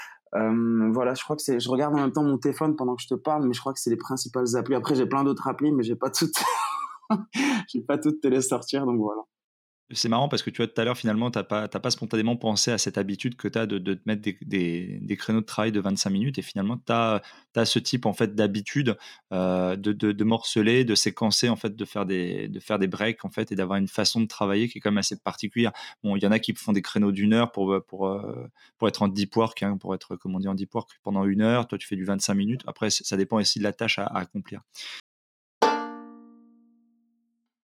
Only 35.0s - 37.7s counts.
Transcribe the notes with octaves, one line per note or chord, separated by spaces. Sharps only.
A#3 D4